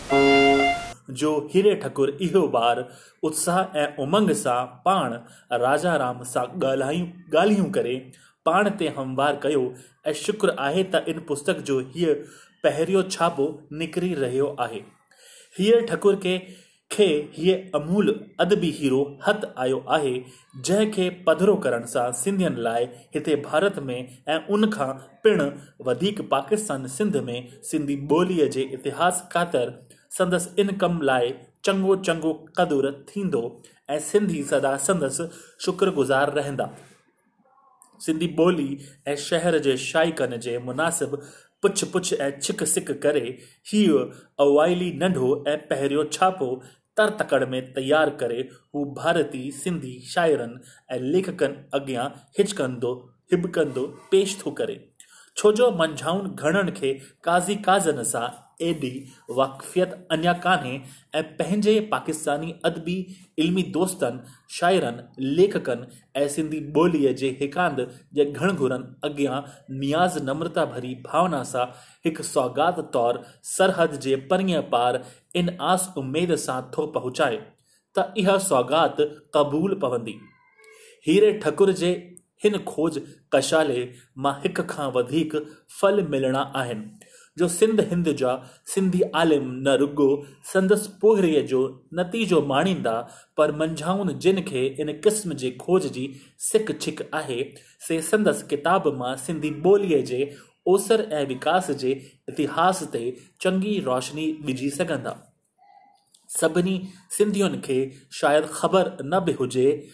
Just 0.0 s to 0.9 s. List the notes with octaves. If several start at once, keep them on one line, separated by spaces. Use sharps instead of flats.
C#3 F5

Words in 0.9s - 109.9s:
जो हीरे ठकुर इहो बार उत्साह ऐं उमंग सां पाण राजा राम सां ॻाल्हायूं ॻाल्हियूं करे पाण ते हमवार कयो, ऐं शुक्र आहे त इन पुस्तक जो हीअ पहिरियों छापो निकिरी रहियो आहे। हीअ ठकुर खे खे हीअ अमूल अदबी हीरो हथ आयो आहे जंहिंखे पधरो करण सां सिंधियुनि लाइ हिते भारत में ऐं उन खां पिणु वधीक पाकिस्तान सिंध में सिंधी ॿोलीअ जे इतिहास ख़ातिर संदसि इन कम लाइ चङो चङो क़दुरु थींदो, ऐं सिंधी सदा संदसि शुक्रगुज़ार रहंदा। सिंधी ॿोली ऐं शहर जे शाइकनि जे मुनासिब पुछ पुछ ऐं छिक सिक करे हीउ अवाइली, नंढो ऐं पहिरियों छापो तर तकड़ में तयारु करे हू भारती सिंधी शाइरनि ऐं लेखकनि अॻियाँ हिचकंदो हिबकंदो पेश थो करे। छो जो मंझाउनि घणनि खे काज़ी काज़न सां एॾी वाक़फ़ियत अञा कान्हे, ऐं पंहिंजे पाकिस्तानी अदबी, इल्मी दोस्तनि शाइरनि लेखकनि, ऐं सिंधी ॿोलीअ जे हिकांद जे घणघुरनि अॻियाँ नियाज़ नम्रता भरी भावना सां हिकु सौगात तौरु सरहद जे परीअं पार इन आस उमेद सां थो पहुचाए, त इहा सौगात क़बूल पवंदी। हीरे ठकुर जे हिन खोज कशाले माँ हिक खां वधीक फल मिलणा आहिनि। जो सिंध हिंद जा, सिंधी आलिम न रुगो, संदसि पोहरीअ जो नतीजो माणींदा, पर मंझाउनि जिन खे इन क़िस्म जे खोज जी सिक छिक आहे, से संदसि किताब माँ सिंधी ॿोलीअ जे ओसर ऐं विकास जे इतिहास ते चङी रोशनी विझी सघंदा। सभिनी सिंधियुनि खे शायदि ख़बर न बि हुजे